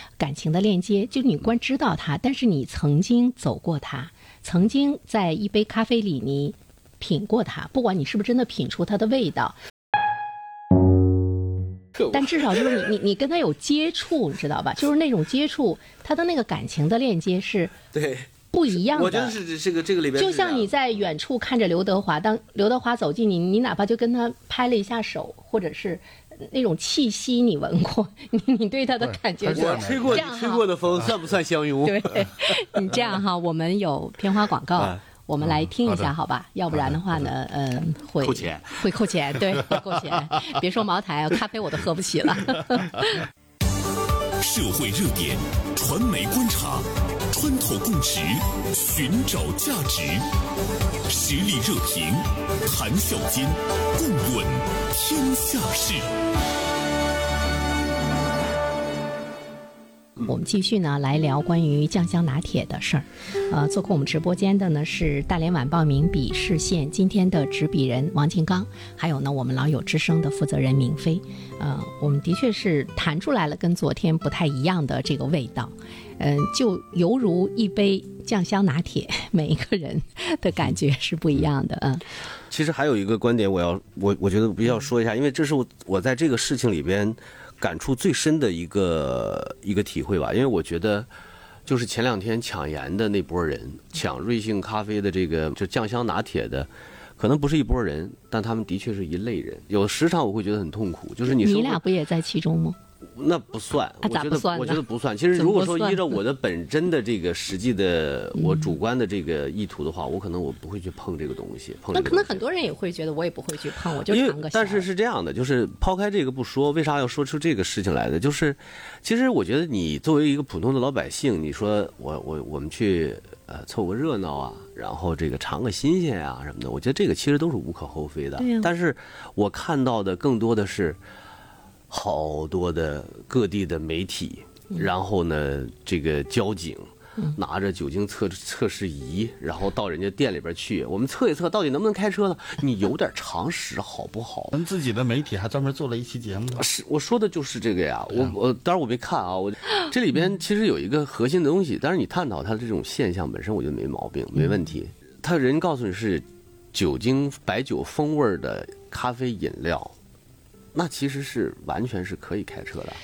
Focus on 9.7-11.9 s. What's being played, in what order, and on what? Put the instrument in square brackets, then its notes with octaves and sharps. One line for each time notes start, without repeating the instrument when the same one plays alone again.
[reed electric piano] G#5
F#2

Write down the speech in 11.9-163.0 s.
但至少就是你 你你跟它有接触，你知道吧？就是那种接触，它的那个感情的链接是对，不一样的。我觉得是这个这个里边就像你在远处看着刘德华，当刘德华走近你，你哪怕就跟他拍了一下手，或者是那种气息你闻过， 你你对他的感觉我吹过这样哈你吹过的风 算不算相拥？对，你这样哈，我们有片花广告哎。我们来听一下，好吧？要不然的话呢，嗯，会扣钱，会扣钱，对， 会扣钱。别说茅台，咖啡我都喝不起了。社会热点，传媒观察，穿透共识，寻找价值，实力热评，谈笑间，共论天下事。我们继续呢来聊关于酱香拿铁的事儿。呃，做客我们直播间的呢是大连晚报名笔视线今天的执笔人王金刚，还有呢我们老友之声的负责人明飞。呃，我们的确是谈出来了跟昨天不太一样的这个味道，嗯、就犹如一杯酱香拿铁， 每一个人的感觉是不一样的。嗯，其实还有一个观点，我要我我觉得必须要说一下，因为这是我我在这个事情里边感触最深的一个一个体会吧。因为我觉得，就是前两天抢盐的那波人，抢瑞幸咖啡的这个就酱香拿铁的，可能不是一拨人，但他们的确是一类人。有时常我会觉得很痛苦，就是你你俩不也在其中吗？那不算，我觉得我觉得不算。其实如果说依照我的本真的这个实际的我主观的这个意图的话，我可能我不会去碰这个东西。碰这那可能很多人也会觉得我也不会去碰，我就尝个但是是这样的，就是抛开这个不说，为啥要说出这个事情来的？就是其实我觉得你作为一个普通的老百姓，你说我我我们去呃凑个热闹啊，然后这个尝个新鲜啊什么的，我觉得这个其实都是无可厚非的。但是我看到的更多的是好多的各地的媒体，然后呢，这个交警。拿着酒精测测试仪，然后到人家店里边去，我们测一测到底能不能开车呢？你有点常识好不好？咱自己的媒体还专门做了一期节目呢。是我说的就是这个呀，我我当然我没看啊，我这里边其实有一个核心的东西，但是你探讨它的这种现象本身，我觉得没毛病，没问题。他人告诉你是酒精白酒风味的咖啡饮料，那其实是完全是可以开车的。